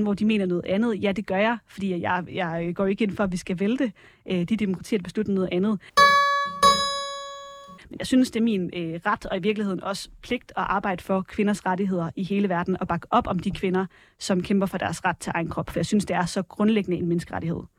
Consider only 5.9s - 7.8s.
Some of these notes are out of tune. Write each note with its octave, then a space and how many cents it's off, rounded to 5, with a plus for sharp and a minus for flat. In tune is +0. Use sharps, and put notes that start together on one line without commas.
C#5 +35
C#5 +15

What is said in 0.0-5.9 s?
hvor de mener noget andet? Ja, det gør jeg, fordi jeg, jeg øh, går ikke ind for, at vi skal vælte øh, de demokratier, der beslutter noget andet.